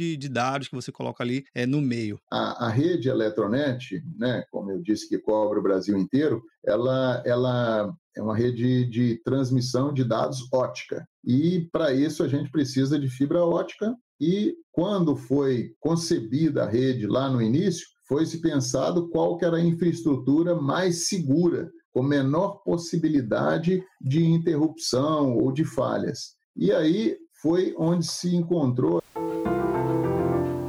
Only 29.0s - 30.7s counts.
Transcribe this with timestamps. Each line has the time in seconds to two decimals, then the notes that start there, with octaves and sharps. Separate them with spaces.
29.16 E3 A4
29.30 E3
29.45 C2 F4
29.60 E3 G4
29.74 C3 A4
29.89 E3
30.04 F2 G4
30.18 C3 F4
30.32 F3 D4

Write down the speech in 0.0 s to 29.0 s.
de, de dados que você coloca ali é, no meio. A, a rede Eletronet, né, como eu disse que cobre o Brasil inteiro, ela, ela é uma rede de transmissão de dados ótica. E para isso a gente precisa de fibra ótica. E quando foi concebida a rede lá no início, foi se pensado qual que era a infraestrutura mais segura, com menor possibilidade de interrupção ou de falhas. E aí foi onde se encontrou